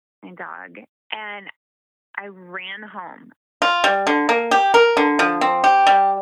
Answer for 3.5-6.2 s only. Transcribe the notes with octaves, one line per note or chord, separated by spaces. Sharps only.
F4
G3
D3
A#3
G4
A#4
D3
F3
C4
G4
G3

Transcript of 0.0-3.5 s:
my dog, and I ran home,